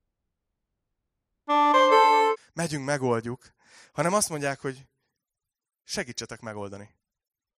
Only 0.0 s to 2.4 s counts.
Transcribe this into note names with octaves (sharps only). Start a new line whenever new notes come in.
D4
C5
A4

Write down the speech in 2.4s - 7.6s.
megyünk, megoldjuk, hanem azt mondják, hogy segítsetek megoldani.